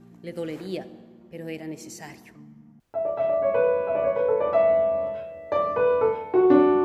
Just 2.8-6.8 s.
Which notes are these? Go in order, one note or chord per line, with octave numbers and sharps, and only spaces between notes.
E5
D5
E5
D5
C#5
B4
E5
D5
C#5
B4
A4
D5
E5
D5
B4
A4
F#4
D4